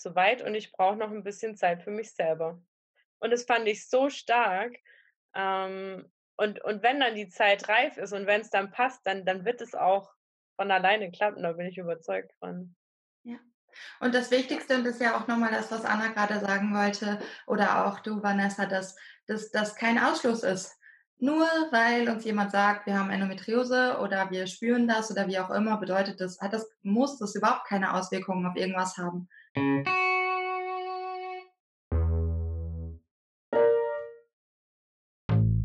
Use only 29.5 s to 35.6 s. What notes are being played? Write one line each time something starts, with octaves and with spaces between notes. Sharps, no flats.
C#3
F#4
E2
A#4 D5
A1